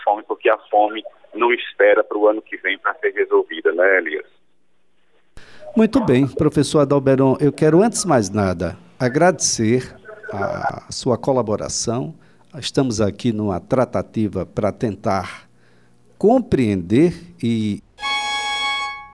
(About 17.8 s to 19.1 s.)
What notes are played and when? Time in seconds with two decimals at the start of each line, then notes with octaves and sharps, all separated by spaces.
18.00 G#5 C#6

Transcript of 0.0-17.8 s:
fome, porque a fome não espera para o ano que vem para ser resolvida, né, Elias? Muito bem, professor Adalberon, eu quero antes de mais nada agradecer a sua colaboração. Estamos aqui numa tratativa para tentar compreender e,